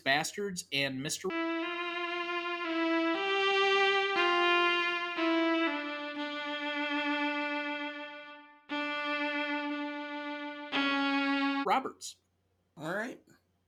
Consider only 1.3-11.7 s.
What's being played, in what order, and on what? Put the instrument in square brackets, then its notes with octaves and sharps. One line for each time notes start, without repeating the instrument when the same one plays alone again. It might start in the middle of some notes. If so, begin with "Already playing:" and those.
Already playing: [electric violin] E4
F4
E4
G4
F4
E4
D4
D4
D4
D4
C#4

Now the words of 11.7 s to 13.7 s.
Roberts. All right.